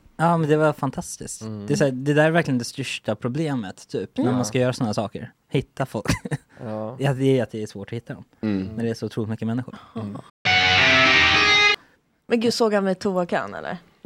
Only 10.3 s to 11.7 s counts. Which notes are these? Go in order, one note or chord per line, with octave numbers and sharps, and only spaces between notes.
F#2 F#5
C3
D#4 G4
G#4